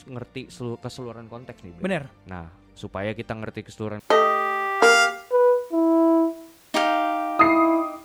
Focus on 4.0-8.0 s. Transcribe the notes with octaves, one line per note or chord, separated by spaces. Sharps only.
A3 G4 D#5
A#3 F5
B4
E4
D#4 G4 F5
E4 D#6 C7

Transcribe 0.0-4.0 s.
ngerti selu- keseluruhan konteks nih. Bener. Nah, supaya kita ngerti keseluruhan